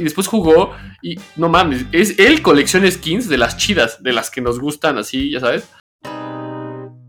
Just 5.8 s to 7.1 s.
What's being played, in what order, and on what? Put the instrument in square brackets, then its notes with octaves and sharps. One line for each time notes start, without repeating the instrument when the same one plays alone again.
[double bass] B2 [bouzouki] G3 B4 [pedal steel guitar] C4 G#4 [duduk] D#4